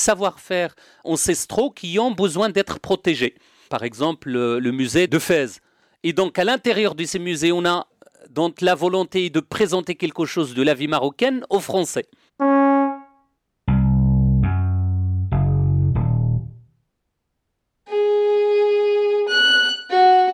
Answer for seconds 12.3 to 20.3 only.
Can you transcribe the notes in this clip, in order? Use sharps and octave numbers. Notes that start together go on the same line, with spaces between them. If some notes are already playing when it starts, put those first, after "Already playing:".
C#4
C2
F#2
F#1
D#1
G#4
F#6
F#4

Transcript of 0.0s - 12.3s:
savoir-faire ancestraux qui ont besoin d'être protégés. Par exemple, le, le musée de Fès. Et donc, à l'intérieur de ces musées, on a donc la volonté de présenter quelque chose de la vie marocaine aux Français.